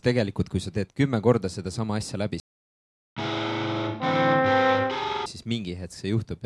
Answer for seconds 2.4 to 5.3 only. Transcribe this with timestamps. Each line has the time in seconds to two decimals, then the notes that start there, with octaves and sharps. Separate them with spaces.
3.18 A2 E4 G#4
4.03 D3 E3 A3 C4
4.44 G#2 G4 B4
4.91 G4 G#4 A5